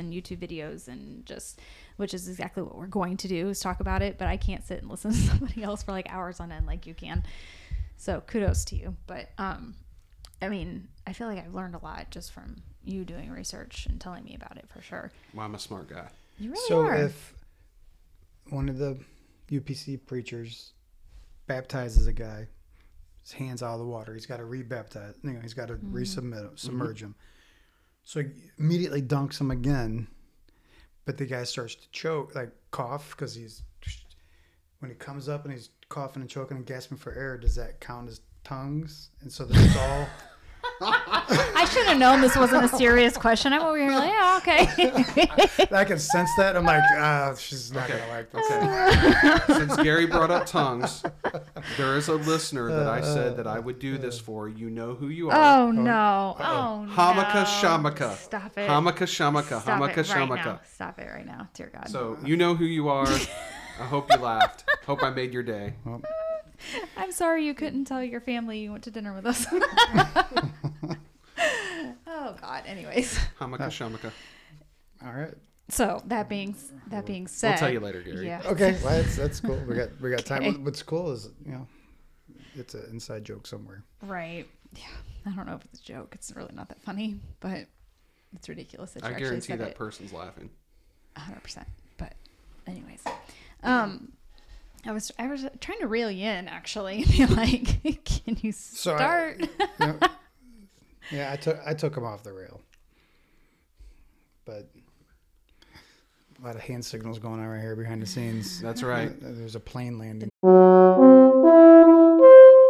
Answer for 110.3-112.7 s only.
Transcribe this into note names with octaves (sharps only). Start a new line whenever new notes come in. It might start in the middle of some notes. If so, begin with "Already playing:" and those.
F#3
C4
E4
E4
C5